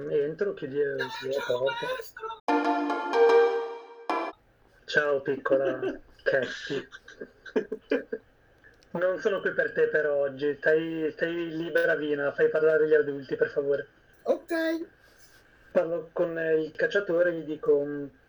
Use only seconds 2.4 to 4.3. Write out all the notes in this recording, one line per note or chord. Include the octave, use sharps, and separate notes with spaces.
D4 F4
D4 F4
F4 A4
G4 A#4
G4 A#4
E4 G4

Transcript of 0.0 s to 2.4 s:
entro, chiudi, chiudi la porta.